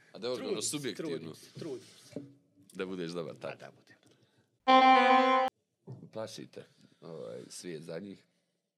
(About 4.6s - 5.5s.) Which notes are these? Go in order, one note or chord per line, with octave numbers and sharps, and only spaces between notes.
C4
C4
B3
C4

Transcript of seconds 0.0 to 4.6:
a da je ono subjektivno, trudim se, trudim se. da budeš dobar Pa tata. da budem.